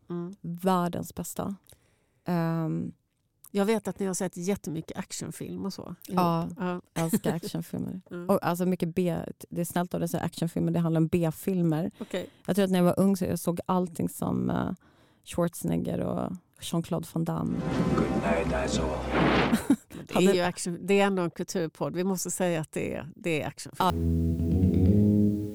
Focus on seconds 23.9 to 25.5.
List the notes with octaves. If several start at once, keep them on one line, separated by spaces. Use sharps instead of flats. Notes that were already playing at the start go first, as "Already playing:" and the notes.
Already playing: E2
E2
F#2
E2
F#2
G#2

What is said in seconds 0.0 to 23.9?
Mm. Världens bästa. Um, jag vet att ni har sett jättemycket actionfilm och så. Ja, ja. jag älskar actionfilmer. mm. och alltså mycket B, det är snällt av dig att säga actionfilmer, det handlar om B-filmer. Okay. Jag tror att när jag var ung så jag såg allting som uh, Schwarzenegger och Jean-Claude Van Damme. det, är ju action, det är ändå en kulturpodd. Vi måste säga att det är, det är actionfilmer.